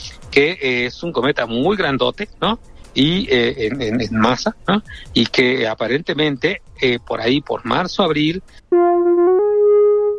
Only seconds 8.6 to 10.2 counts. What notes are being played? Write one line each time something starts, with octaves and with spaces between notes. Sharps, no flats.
F4
F4
F4
F#4
G#4